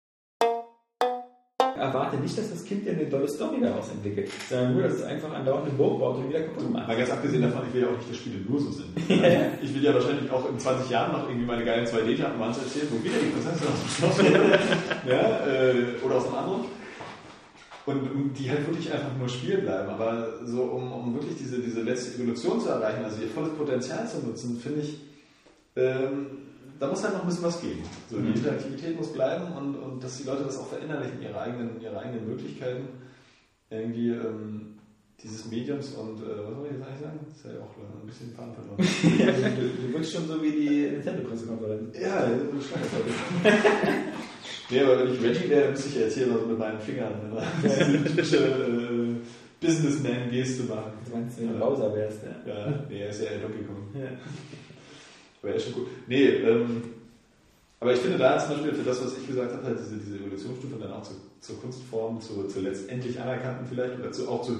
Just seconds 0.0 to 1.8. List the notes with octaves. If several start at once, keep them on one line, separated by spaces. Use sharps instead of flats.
A#3
B3
C4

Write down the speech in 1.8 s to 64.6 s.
erwarte nicht, dass das Kind dir eine tolle Story daraus entwickelt, sondern nur, dass es einfach andauernd eine Burg baut und wieder kaputt macht. Mal ganz abgesehen davon, ich will ja auch nicht, dass Spiele nur so sind. Ich will ja wahrscheinlich auch in 20 Jahren noch irgendwie meine geilen 2D-Jump-Runs erzählen, wo wieder die Prinzessin aus dem Schloss ja, äh, oder aus einem anderen. Und die halt wirklich einfach nur spielen bleiben. Aber so, um, um wirklich diese, diese letzte Evolution zu erreichen, also ihr volles Potenzial zu nutzen, finde ich, ähm, da muss halt noch ein bisschen was geben. So, die Interaktivität muss bleiben und, und dass die Leute das auch verinnerlichen, ihre eigenen, ihre eigenen Möglichkeiten irgendwie ähm, dieses Mediums und äh, was soll ich jetzt eigentlich sagen? Das ist ja auch ein bisschen den Faden verloren. Du, wirkst schon so wie die Nintendo-Pressekonferenz. ja, das ist scheiße. Nee, aber wenn ich Reggie wäre, müsste ich ja jetzt hier so mit meinen Fingern diese typische äh, Businessman-Geste machen. Du meinst, wenn du Bowser wärst, ja. Ja, nee, er ist ja eher Donkey Kong. ja. Aber er ist schon gut. Nee, ähm, aber ich finde da zum Beispiel für das, was ich gesagt habe, halt diese, diese Evolutionsstufe dann auch zu, zur Kunstform, zu, zu letztendlich anerkannten vielleicht oder zu, auch zu